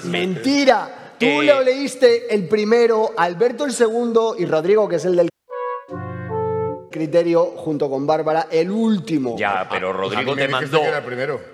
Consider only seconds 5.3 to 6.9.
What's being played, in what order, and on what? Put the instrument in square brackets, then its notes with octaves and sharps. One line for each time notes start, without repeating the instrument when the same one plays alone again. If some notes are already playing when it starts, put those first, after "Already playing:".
[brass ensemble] B4 C#5
[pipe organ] G2 B2 F3 [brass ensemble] F4 F#4 C5
[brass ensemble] A4